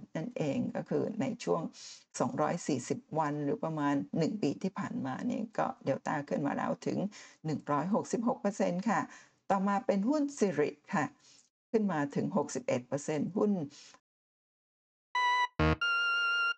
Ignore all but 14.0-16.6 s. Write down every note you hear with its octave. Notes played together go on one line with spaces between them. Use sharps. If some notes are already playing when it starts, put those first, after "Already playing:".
B5
D#2
F6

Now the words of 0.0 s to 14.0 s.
นั่นเองก็คือในช่วง 240 วันหรือประมาณ 1 ปีที่ผ่านมาเนี่ยก็เดลต้าขึ้นมาแล้วถึง 166%ค่ะ ต่อมาเป็นหุ้นสิริค่ะขึ้นมาถึง 61%หุ้น